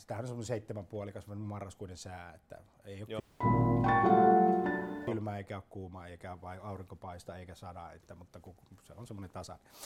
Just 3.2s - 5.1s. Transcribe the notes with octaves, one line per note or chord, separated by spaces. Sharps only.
G#1 A#2 B5
G5 C#6 A6
F#3 G3 A3 F4 F5 F#5
D4 A6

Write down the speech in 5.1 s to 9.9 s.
kylmää eikä ole kuumaa eikä vai aurinko paista eikä sada, että, mutta se on semmoinen tasa.